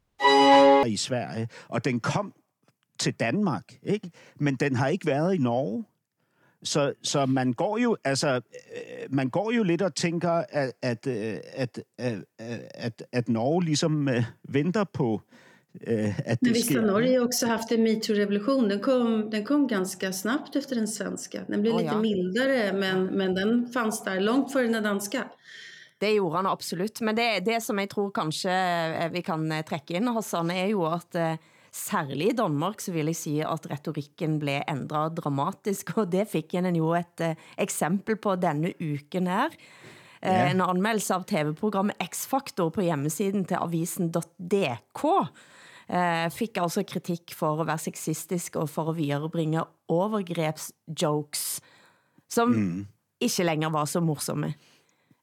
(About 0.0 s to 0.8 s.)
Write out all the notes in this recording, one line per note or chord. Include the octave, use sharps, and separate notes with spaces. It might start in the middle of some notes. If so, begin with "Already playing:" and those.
C#4 G#4 B5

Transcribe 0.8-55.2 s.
i Sverige, og den kom til Danmark, ikke? men den har ikke været i Norge. Så, så man går jo altså øh, man går jo lidt og tænker at at øh, at at, at, at Norge ligesom øh, venter på øh, at det Men visst har. Norge också haft en metoo-revolution. Den kom, den kom ganska snabbt efter den svenska. Den blev Oh, lite ja. mildare, men, men den fanns där långt före den danska. Det gjorde han absolut, men det, det som jeg tror kanskje eh, vi kan eh, trekke ind, Hassan, er jo at eh, særlig i Danmark, så vil jeg sige, at retorikken blev ændret dramatisk, og det fik en jo et eh, eksempel på denne uken her. Ja. En anmeldelse av TV-programmet X-Factor på hjemmesiden til avisen.dk eh, fik altså kritik for at være sexistisk og for at viderebringe overgrebsjokes, som mm. ikke længere var så morsomme.